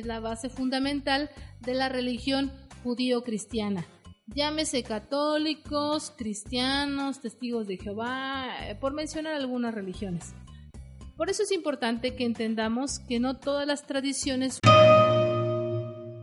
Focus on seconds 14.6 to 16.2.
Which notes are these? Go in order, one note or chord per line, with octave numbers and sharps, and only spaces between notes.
A#2 D#5